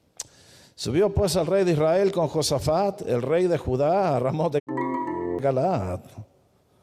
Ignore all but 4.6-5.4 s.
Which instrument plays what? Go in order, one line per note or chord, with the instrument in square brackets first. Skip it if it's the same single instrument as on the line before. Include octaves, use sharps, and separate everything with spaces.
[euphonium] C3 [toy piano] D#4
[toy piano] F4
G4
F4
[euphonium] F2 [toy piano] D#4